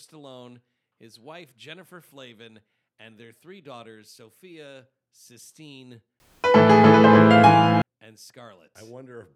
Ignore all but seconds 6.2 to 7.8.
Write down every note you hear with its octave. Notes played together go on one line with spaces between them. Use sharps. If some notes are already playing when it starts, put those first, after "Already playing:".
B4
A2 E3 A4
G#4
A2 E3 A4
B4
C5
A2 E3
F5
A2 E3 G#5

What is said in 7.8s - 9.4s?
and Scarlett. I wonder if